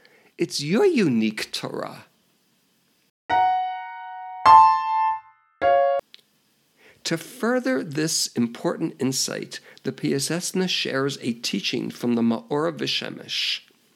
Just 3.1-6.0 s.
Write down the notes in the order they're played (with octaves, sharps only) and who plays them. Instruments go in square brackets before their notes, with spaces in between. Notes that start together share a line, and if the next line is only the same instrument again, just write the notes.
[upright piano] F#5 A#5
A5 C6
C#5 F5